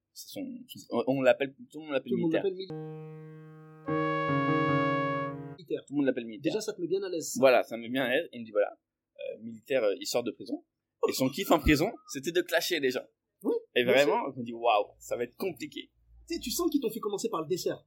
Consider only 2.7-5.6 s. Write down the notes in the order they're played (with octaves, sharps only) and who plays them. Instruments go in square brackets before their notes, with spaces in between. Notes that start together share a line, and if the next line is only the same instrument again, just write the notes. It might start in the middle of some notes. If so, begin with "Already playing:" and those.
Already playing: [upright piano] D#3
[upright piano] D#3 [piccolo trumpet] C#5
[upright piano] C#3
D#3
C#3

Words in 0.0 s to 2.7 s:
C'est son, son- on- l'appelle, tout le monde l'appelle Militaire.